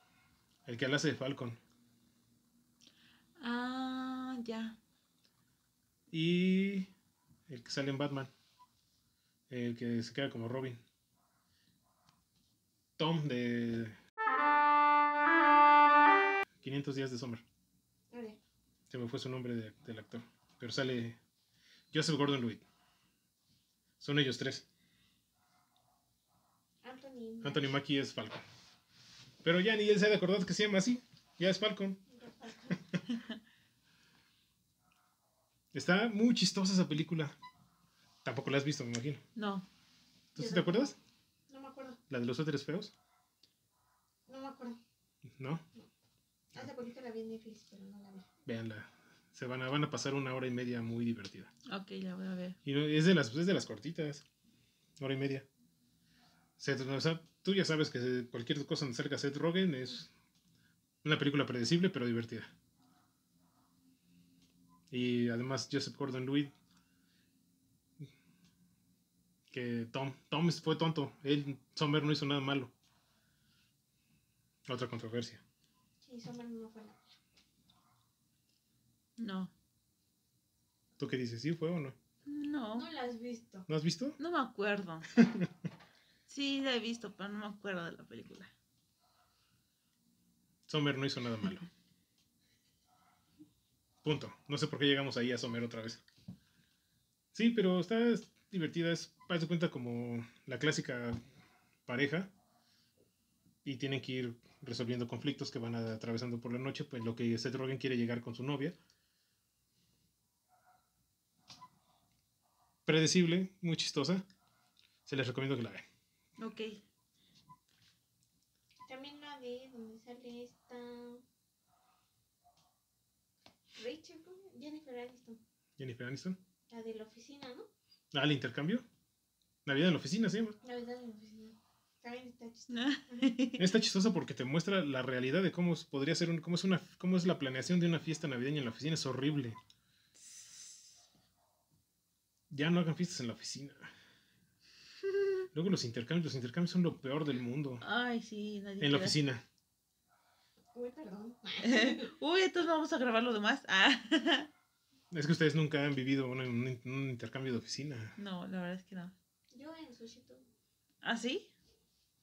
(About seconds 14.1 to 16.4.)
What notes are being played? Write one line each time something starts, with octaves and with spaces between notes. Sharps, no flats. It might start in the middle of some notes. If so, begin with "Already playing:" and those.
A4
C4
D4
D4
E4
D4
D4
G4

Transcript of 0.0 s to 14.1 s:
el que hace de Falcon. Ah, ya. Y el que sale en Batman. El que se queda como Robin. Tom de